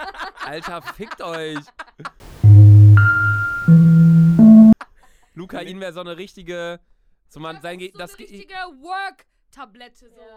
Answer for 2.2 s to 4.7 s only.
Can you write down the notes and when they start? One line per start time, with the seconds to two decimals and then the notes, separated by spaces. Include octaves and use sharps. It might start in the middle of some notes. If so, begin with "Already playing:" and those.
2.44 G#2
2.97 F6
3.68 E3
4.39 A3